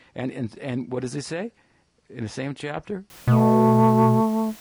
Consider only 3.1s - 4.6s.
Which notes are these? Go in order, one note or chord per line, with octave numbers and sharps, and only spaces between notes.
B2 A3